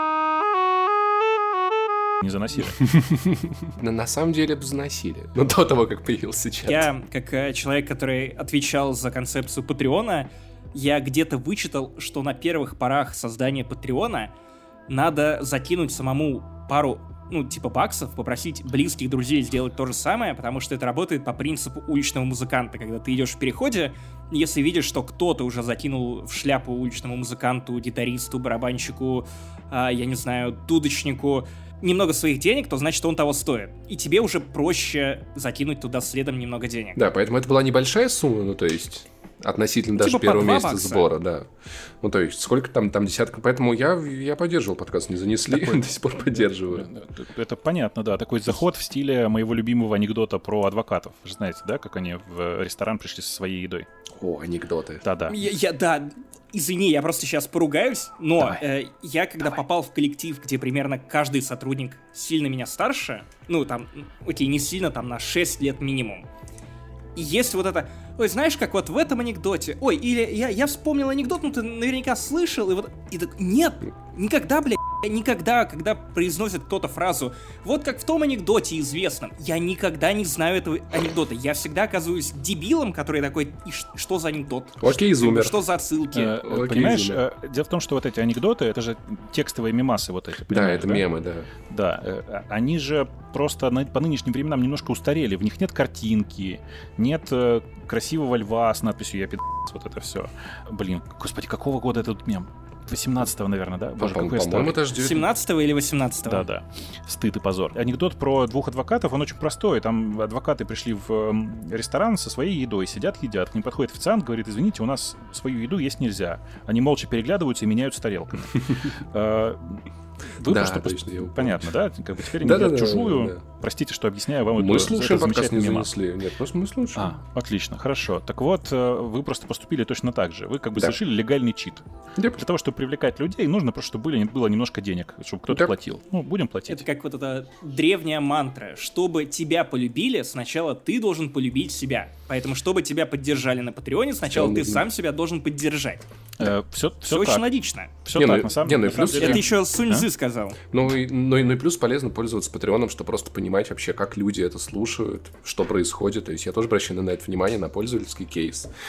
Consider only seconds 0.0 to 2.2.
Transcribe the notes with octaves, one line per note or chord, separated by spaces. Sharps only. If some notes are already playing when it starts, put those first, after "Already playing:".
Already playing: D#4
G#4
F#4
G#4
A4
G#4
F#4
A4
G#4